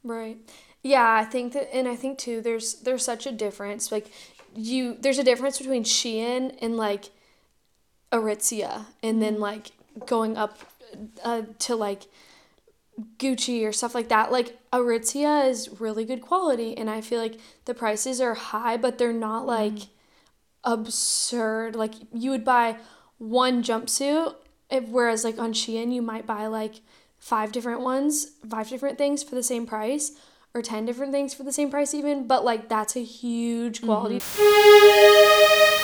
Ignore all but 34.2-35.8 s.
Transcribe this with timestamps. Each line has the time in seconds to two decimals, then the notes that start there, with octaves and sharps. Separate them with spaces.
34.33 G#4
34.81 D#5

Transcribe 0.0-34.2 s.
right. Yeah, I think that, and I think too, there's there's such a difference. Like, you there's a difference between Shein and like Aritzia, and then like going up uh, to like Gucci or stuff like that. Like Aritzia is really good quality, and I feel like the prices are high, but they're not mm-hmm. like absurd. Like you would buy one jumpsuit, if, whereas like on Shein you might buy like five different ones, five different things for the same price, or ten different things for the same price even. But like that's a huge quality mm-hmm.